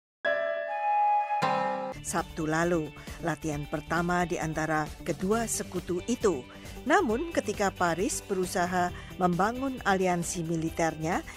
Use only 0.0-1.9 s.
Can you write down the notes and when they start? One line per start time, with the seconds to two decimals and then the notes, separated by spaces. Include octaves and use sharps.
0.25 D5 E5 G#6
0.68 G#5
1.42 G3 C4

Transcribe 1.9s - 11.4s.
Sabtu lalu. Latihan pertama di antara kedua sekutu itu. Namun ketika Paris berusaha membangun aliansi militernya